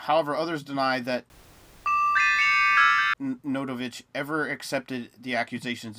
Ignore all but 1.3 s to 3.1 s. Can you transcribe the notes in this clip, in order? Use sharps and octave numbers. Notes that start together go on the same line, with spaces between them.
D6 E7
G6 A6 B6 C7 D#7
C#7 E7 F7
E6 F6 G#6 F7
G6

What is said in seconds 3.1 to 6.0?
N- Notovitch ever accepted the accusations